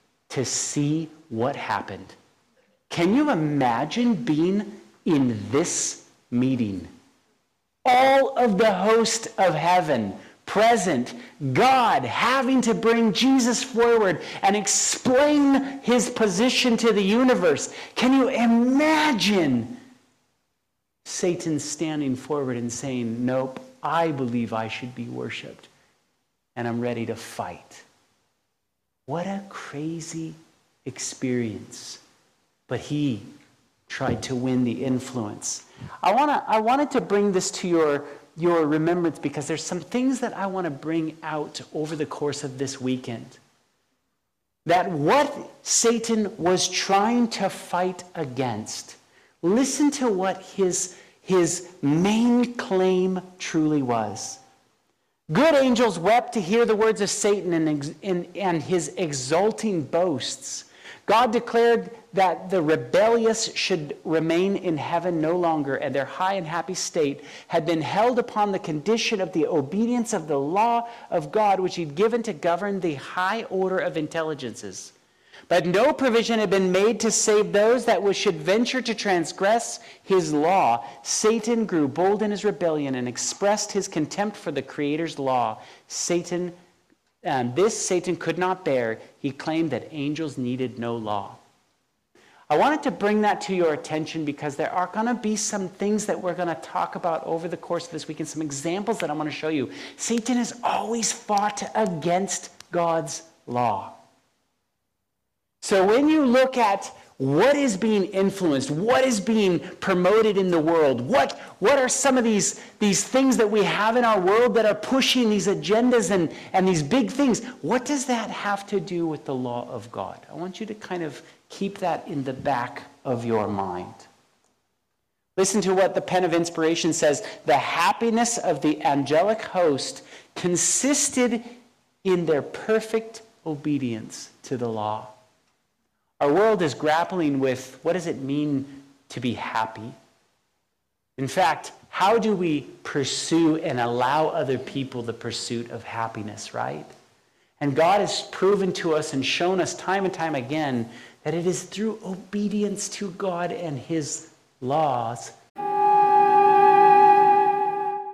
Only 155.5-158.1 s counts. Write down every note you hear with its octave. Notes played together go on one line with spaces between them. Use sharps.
G4 G#5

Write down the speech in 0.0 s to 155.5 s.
to see what happened. Can you imagine being in this meeting? All of the host of heaven present, God having to bring Jesus forward and explain his position to the universe. Can you imagine Satan standing forward and saying, Nope, I believe I should be worshiped, and I'm ready to fight? What a crazy experience. But he tried to win the influence. I, wanna, I wanted to bring this to your, your remembrance because there's some things that I want to bring out over the course of this weekend. That what Satan was trying to fight against, listen to what his, his main claim truly was. Good angels wept to hear the words of Satan and, and, and, his exulting boasts. God declared that the rebellious should remain in heaven no longer, and their high and happy state had been held upon the condition of the obedience of the law of God, which He'd given to govern the high order of intelligences. But no provision had been made to save those that should venture to transgress his law. Satan grew bold in his rebellion and expressed his contempt for the Creator's law. Satan, and this Satan could not bear. He claimed that angels needed no law. I wanted to bring that to your attention because there are going to be some things that we're going to talk about over the course of this week and some examples that I want to show you. Satan has always fought against God's law. So when you look at what is being influenced, what is being promoted in the world, what, what are some of these, these things that we have in our world that are pushing these agendas and, and these big things, what does that have to do with the law of God? I want you to kind of keep that in the back of your mind. Listen to what the pen of inspiration says. The happiness of the angelic host consisted in their perfect obedience to the law. Our world is grappling with what does it mean to be happy? In fact, how do we pursue and allow other people the pursuit of happiness, right? And God has proven to us and shown us time and time again that it is through obedience to God and His laws